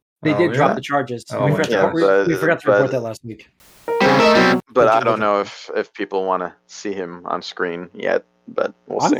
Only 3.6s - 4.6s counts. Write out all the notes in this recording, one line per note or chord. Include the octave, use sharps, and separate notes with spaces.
A#4
C#3 G3 C4 G#4
A3 A#4 D#5 E5
B2 F#3 G3 C4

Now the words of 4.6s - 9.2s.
But Did I don't know if if people want to see him on screen yet. But we'll I'm see.